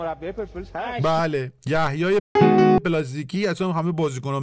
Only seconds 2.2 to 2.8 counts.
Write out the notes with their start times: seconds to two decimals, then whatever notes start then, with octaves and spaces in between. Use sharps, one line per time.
2.35 G#4
2.41 D#3 G#3 B3 D#4 F#4
2.58 F#4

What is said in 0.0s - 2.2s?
مربی های پرسپولیس هست. بله. یحیای